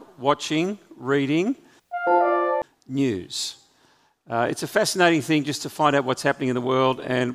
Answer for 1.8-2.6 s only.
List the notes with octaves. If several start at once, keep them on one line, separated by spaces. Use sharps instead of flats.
F5
F4 C5 A5
D5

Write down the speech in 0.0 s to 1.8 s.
watching, reading